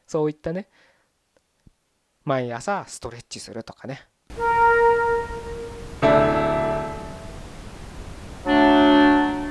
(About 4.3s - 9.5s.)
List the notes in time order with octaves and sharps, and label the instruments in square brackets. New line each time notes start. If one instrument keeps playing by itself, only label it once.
[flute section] A#4
[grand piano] D1 A3 D4 E4
[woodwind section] F#3 A3 D4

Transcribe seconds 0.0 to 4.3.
そういったね。毎朝ストレッチするとかね。